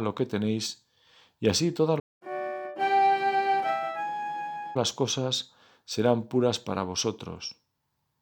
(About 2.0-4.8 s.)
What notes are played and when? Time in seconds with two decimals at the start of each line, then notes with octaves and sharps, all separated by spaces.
2.25 F#4 D5
2.77 G4 G5
3.62 E5 G5
3.96 G#5